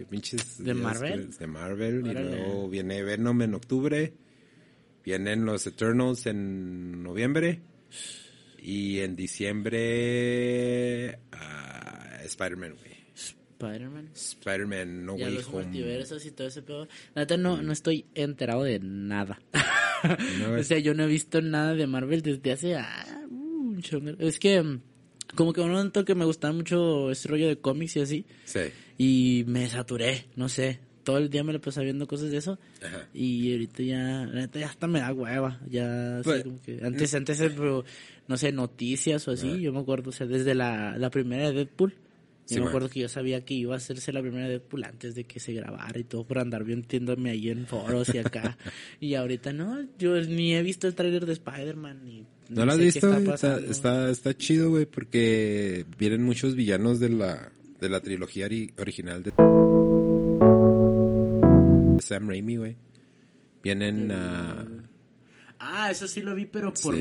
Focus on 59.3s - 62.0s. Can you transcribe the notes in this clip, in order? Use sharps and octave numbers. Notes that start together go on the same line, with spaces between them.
E3 A3 E4 B4
A2 A3 F#4 C#5
E2 C#3 F#3 B3 E4